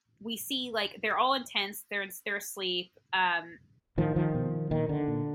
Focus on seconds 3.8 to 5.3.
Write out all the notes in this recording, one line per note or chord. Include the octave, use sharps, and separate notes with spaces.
A2 D#3 F3
D#3 F3
B2
A#2 D#3
D3
A#2